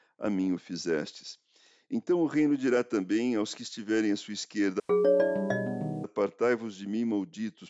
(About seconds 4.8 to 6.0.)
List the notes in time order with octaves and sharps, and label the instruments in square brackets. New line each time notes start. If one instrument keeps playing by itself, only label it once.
[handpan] F#3 [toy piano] G#4
[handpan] D4 [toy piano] C#5
[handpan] E4 [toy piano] D5
[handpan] G3
[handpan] B2 [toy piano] D#5
[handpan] B3
D#3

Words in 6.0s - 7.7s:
Apartai-vos de mim, malditos,